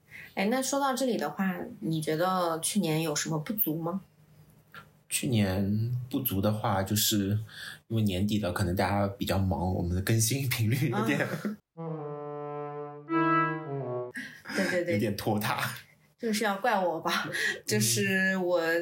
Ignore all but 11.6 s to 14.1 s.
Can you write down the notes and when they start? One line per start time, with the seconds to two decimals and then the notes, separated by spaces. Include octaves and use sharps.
11.78 E3
11.88 D#3
11.99 D3
13.09 D#3 E4
13.65 C#3
13.84 B2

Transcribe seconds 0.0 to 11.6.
哎，那说到这里的话，你觉得去年有什么不足吗？去年不足的话，就是因为年底了，可能大家比较忙，我们的更新频率有点、